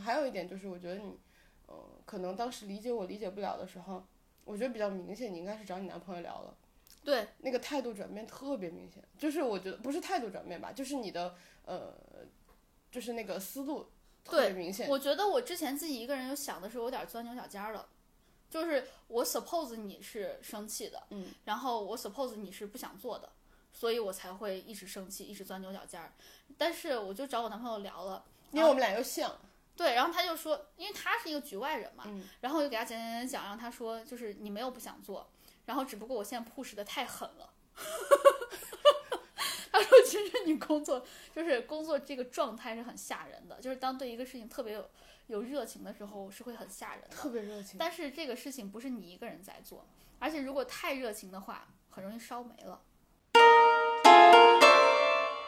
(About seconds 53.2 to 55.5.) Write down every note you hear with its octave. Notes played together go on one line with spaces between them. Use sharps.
A#4 D#5
F4 G#4 A4 E5
A#4
C5 D5 E5 C#6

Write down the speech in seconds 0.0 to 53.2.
还有一点就是，我觉得你，呃，可能当时理解我理解不了的时候，我觉得比较明显，你应该是找你男朋友聊了。对，那个态度转变特别明显，就是我觉得不是态度转变吧，就是你的呃，就是那个思路特别明显。我觉得我之前自己一个人有想的时候有点钻牛角尖了，就是我 suppose 你是生气的，嗯，然后我 suppose 你是不想做的，所以我才会一直生气，一直钻牛角尖儿。但是我就找我男朋友聊了，因为我们俩又像，对，然后他就说，因为他是一个局外人嘛，嗯然后我就给他讲讲讲讲，让他说就是你没有不想做，然后只不过我现在 push 的太狠了。他说：“其实你工作就是工作这个状态是很吓人的，就是当对一个事情特别有有热情的时候，是会很吓人的。特别热情。但是这个事情不是你一个人在做，而且如果太热情的话，很容易烧没了。